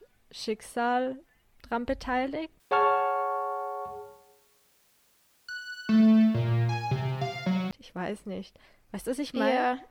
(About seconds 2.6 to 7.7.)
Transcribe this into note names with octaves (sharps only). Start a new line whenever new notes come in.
G#4 C#5 F#5 A5 C#6 F6
F#6
A3
A#2
G#5
C3
F5
F#3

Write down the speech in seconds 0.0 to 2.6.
Schicksal dran beteiligt.